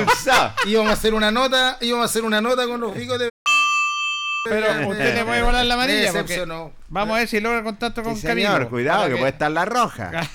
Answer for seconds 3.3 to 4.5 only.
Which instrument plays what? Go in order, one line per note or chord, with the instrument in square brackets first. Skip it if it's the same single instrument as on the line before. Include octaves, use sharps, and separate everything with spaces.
[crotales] D6 E7 G7